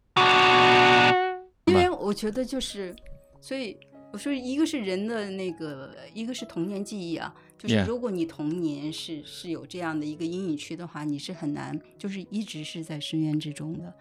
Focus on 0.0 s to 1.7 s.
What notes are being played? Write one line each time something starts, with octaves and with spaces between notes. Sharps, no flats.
B2 D4 F#4